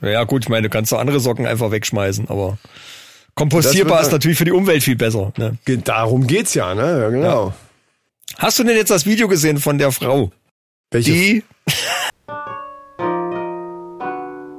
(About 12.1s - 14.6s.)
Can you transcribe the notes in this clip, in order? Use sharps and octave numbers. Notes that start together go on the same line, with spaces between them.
D4
C#5
F3 D#4 A#4 D5
A#4 D#5
D3 B3 F#4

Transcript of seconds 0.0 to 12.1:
Ja gut, ich meine, du kannst doch andere Socken einfach wegschmeißen, aber kompostierbar ist natürlich für die Umwelt viel besser. Ne? darum geht's ja, ne? Ja, genau. Hast du denn jetzt das Video gesehen von der Frau? Welche Die.